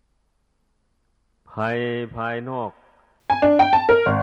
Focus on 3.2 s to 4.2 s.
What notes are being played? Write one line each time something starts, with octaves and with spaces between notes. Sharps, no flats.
G#5
D4
G5
A5
A#4
G#1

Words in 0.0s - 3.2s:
ภัยภายนอก